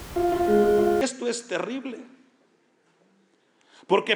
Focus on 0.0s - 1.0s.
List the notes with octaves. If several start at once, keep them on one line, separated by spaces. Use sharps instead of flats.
F4
F4
G#3
G#3
F4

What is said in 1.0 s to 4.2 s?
esto es terrible. Porque